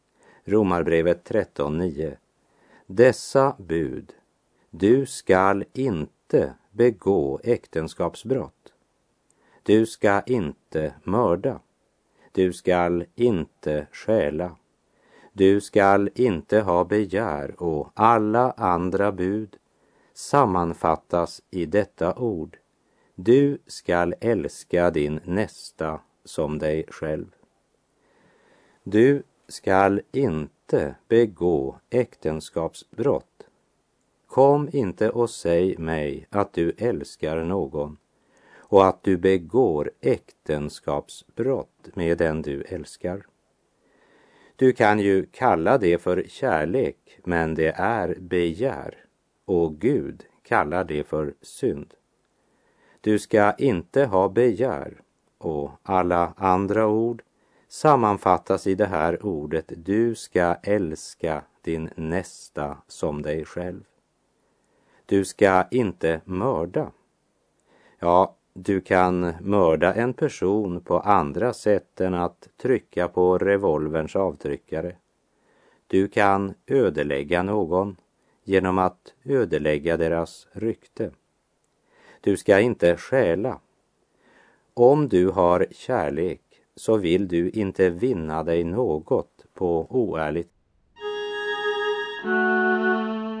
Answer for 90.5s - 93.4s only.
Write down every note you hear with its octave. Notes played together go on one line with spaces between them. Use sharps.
G#4 A#5 G#6
A3 F#4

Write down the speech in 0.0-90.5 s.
Romarbrevet 13.9. Dessa bud, du skall inte begå äktenskapsbrott. Du ska inte mörda. Du skall inte stjäla. Du skall inte ha begär och alla andra bud sammanfattas i detta ord. Du skall älska din nästa som dig själv. Du skall inte begå äktenskapsbrott. Kom inte och säg mig att du älskar någon och att du begår äktenskapsbrott med den du älskar. Du kan ju kalla det för kärlek, men det är begär och Gud kallar det för synd. Du ska inte ha begär och alla andra ord sammanfattas i det här ordet du ska älska din nästa som dig själv. Du ska inte mörda. Ja, du kan mörda en person på andra sätt än att trycka på revolverns avtryckare. Du kan ödelägga någon genom att ödelägga deras rykte. Du ska inte stjäla. Om du har kärlek så vill du inte vinna dig något på oärligt